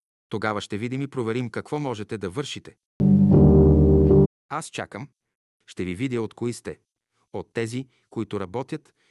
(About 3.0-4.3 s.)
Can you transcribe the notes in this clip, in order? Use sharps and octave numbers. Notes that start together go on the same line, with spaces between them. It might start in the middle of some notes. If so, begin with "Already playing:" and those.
Already playing: G2 D3 F#3
D#2 D3 G3
D3 G3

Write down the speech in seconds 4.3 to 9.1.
Аз чакам. Ще ви видя от кои сте. От тези, които работят